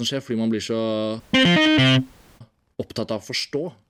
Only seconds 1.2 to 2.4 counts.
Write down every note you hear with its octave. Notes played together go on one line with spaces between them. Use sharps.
C4
F3
D#4
D#4
C3